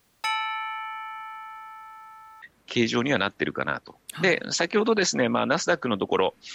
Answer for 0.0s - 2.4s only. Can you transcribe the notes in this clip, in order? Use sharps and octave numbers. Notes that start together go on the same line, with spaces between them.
A5 E6 A6 C#7 D7 F#7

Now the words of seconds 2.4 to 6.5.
形状にはなってるかなと。で、先ほどですね、まあ、ナスダックのところ、